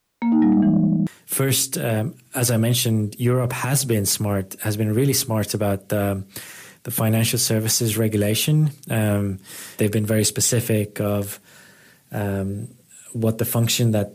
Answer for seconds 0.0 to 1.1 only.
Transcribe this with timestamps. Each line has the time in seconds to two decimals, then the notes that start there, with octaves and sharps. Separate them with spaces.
0.22 A#3
0.32 D#4
0.42 G3
0.52 G#3
0.62 E3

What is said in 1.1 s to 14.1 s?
First, um, as I mentioned, Europe has been smart, has been really smart about the, the financial services regulation. Um, they've been very specific of um, what the function that